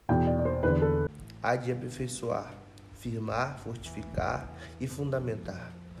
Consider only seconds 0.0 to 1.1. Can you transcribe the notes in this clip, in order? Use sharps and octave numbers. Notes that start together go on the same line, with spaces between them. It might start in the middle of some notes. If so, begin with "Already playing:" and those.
E2 B2 G5
D5
D5
C5
E2 D3 B4
A4